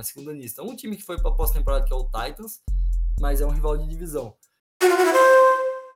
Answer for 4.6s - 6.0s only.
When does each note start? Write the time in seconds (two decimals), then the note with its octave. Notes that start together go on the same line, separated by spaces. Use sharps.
4.82 F#4
4.89 F4
4.97 F#4
5.05 E4
5.13 C5